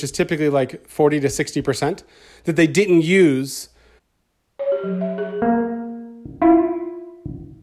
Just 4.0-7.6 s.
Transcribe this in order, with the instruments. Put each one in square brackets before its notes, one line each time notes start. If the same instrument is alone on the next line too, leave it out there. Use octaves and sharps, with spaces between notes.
[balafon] C#5
G4
F#3
E5
G#4
[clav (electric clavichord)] A#3
E4 F4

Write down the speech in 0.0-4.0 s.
is typically like forty to sixty percent, that they didn't use